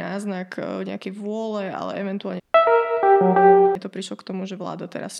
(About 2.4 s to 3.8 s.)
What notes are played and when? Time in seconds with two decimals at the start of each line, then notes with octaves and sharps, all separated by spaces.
2.54 E5
2.67 A#4
3.03 G4
3.21 F#3
3.36 G4